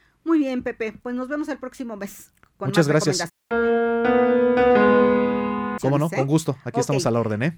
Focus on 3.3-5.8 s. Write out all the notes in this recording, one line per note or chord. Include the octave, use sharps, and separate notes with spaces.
A#3
B3
B3
G#3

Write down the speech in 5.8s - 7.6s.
Cómo no, con ¿eh? gusto. Aquí estamos a la orden, ¿eh?